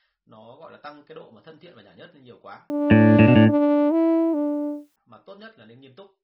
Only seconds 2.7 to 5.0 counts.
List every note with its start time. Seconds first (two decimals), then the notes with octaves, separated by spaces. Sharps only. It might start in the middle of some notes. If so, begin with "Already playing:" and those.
Already playing: D4
2.91 A2
3.19 A2
3.28 B2
3.36 A2
3.48 D4
3.91 E4
4.34 D4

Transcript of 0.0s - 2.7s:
nó gọi là tăng cái độ mà thân thiện và nhả nhất lên nhiều quá,